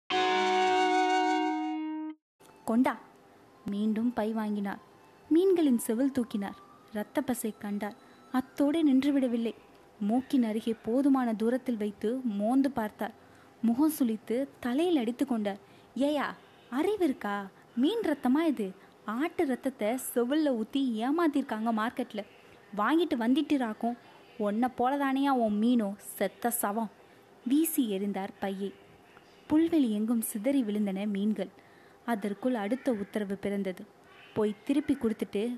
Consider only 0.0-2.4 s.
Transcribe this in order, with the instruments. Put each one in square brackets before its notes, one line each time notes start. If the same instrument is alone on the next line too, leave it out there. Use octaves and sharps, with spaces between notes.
[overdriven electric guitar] D#4 C6 [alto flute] F#4 [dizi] F#5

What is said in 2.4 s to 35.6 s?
கொண்டா? மீண்டும் பை வாங்கினார் மீன்களின் செவில் தூக்கினார். இரத்த பசை கண்டார் அத்தோடு நின்றுவிடவில்லை. மூக்கின் அருகே போதுமான தூரத்தில் வைத்து மோந்து பார்த்தார் முகம் சுளித்து தலையில் அடித்து கொண்டார் ஏயா அறிவு இருக்கா? மீன் ரத்தமா இது? ஆட்டு ரத்தத்தை செவில்ல ஊற்றி ஏமாத்திருக்காங்க மார்க்கெட்டில் வாங்கிட்டு வந்துட்டுராக்கும். உன்னை போலதானையா உன் மீனோ? செத்த சவம். வீசி எறிந்தார் பையை. புல்வெளி எங்கும் சிதறி விழுந்தன மீன்கள். அதற்குள் அடுத்த உத்தரவு பிறந்தது. போய் திருப்பி கொடுத்துட்டு